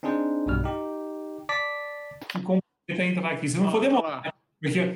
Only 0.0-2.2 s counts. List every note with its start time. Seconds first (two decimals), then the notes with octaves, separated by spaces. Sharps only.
0.03 C4 D4 D#4 G#4 C5
0.46 B1 G2 B2 G3 F6
0.64 D#4 G4
1.49 D5 A5 D6 B6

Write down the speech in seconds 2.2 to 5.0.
com para entrar aqui. Se não for demorar, né? porque,